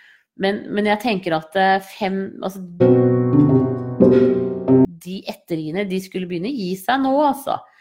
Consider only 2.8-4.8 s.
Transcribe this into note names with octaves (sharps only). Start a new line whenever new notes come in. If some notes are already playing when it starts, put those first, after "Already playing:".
Already playing: B2 F#3 C4 F#4
D3
C3
F#2 B2 F#3 C4 G4 C5
C3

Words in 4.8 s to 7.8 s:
de etterriene de skulle begynne å gi seg nå, altså.